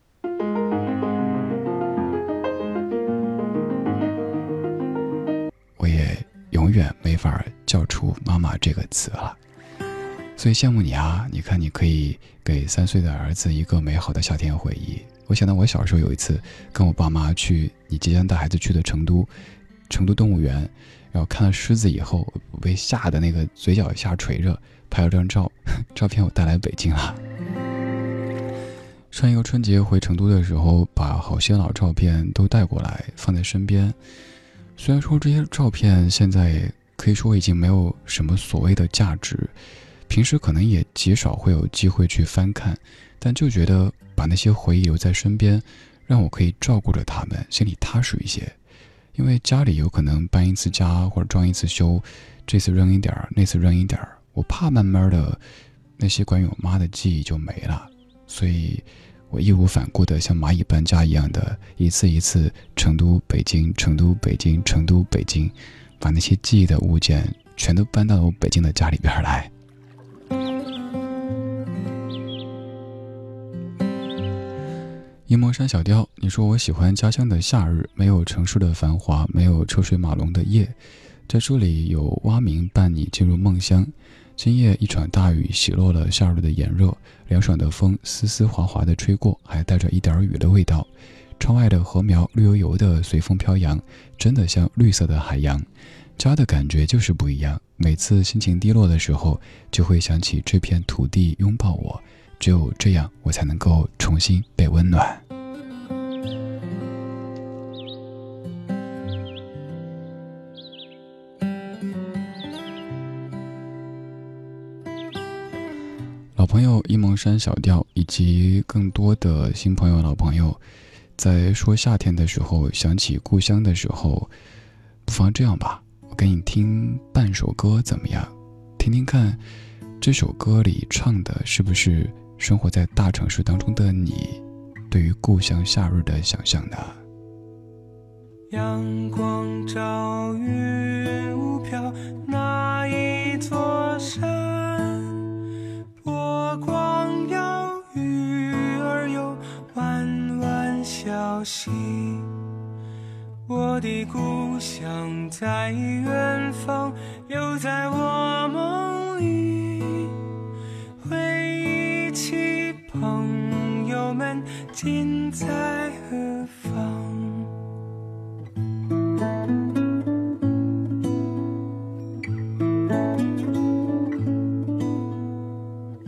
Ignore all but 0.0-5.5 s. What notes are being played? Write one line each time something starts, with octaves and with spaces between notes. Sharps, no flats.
F4
G#3
A#4
G#2
C4
G#3
C3
C3
A#3
F3
F4
F2
G#4
D#4
C5
G#3
F4
A#3
A#2
A#2
G#3
D#3
C4
G#2
D#4
A#3
D#3
D#3
F4
C4
A#4
D#3
D#4